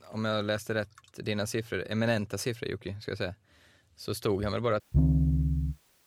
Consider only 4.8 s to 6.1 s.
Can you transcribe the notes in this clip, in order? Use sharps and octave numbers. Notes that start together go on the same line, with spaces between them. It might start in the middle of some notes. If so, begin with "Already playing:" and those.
C#2 D#3 C4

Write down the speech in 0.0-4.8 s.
om jag läste rätt dina siffror, eminenta siffror Jocke, ska jag säga, så stod han väl bara